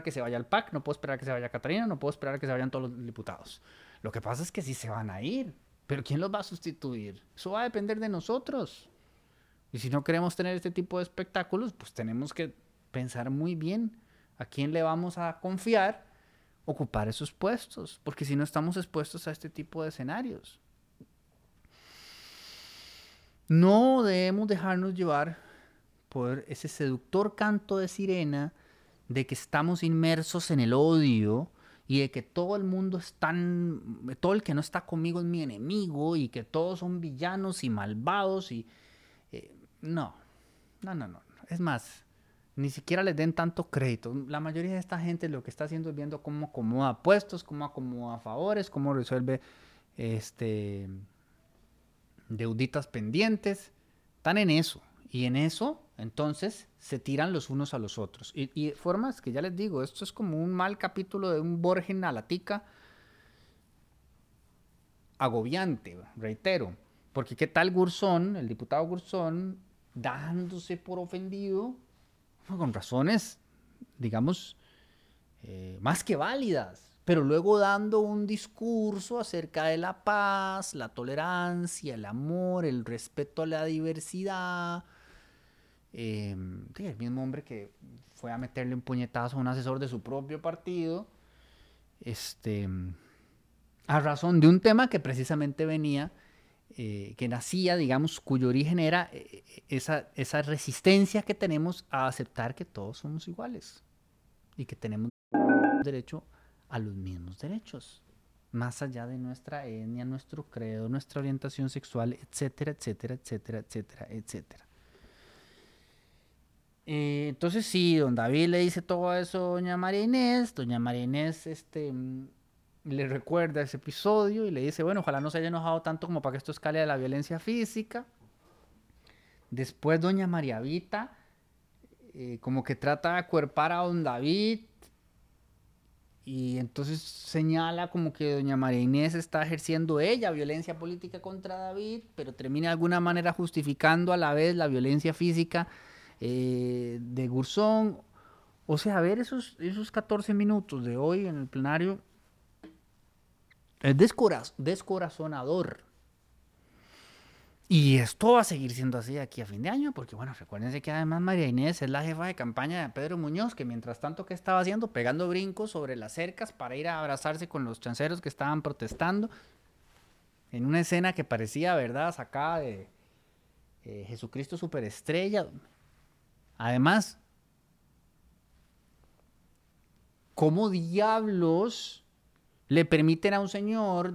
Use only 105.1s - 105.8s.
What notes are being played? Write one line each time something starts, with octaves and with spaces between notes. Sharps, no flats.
A#2 G3 C4 D4 D#4
C#4
D4